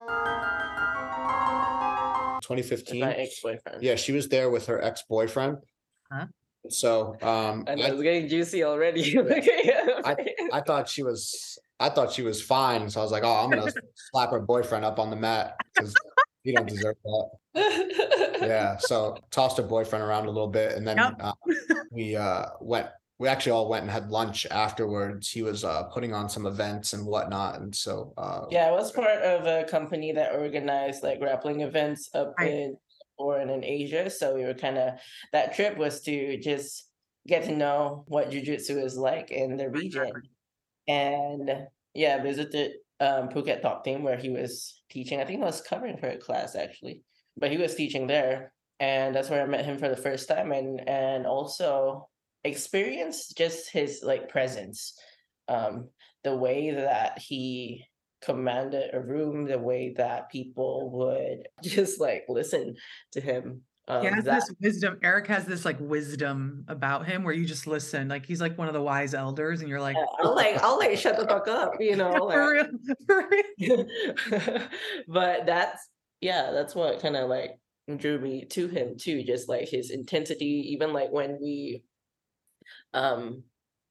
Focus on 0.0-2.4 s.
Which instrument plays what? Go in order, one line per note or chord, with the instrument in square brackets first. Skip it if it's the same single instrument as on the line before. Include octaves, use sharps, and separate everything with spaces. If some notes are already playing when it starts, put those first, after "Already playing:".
Already playing: [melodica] A#3
[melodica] G#4 [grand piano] F6
[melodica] E5 [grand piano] G6
[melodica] G#4 [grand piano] F6
[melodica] E5 [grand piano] G6
[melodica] E5 [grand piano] F6
[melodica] C4 [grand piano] C#6
[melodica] C4 [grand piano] A#5
[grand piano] C#6
[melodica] C#5 [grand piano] C6
[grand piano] A#5
[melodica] C4 [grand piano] C6
[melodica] C4 [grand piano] A#5
[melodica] G4 [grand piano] G#5
[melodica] C4 [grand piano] A#5
[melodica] C4 [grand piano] C6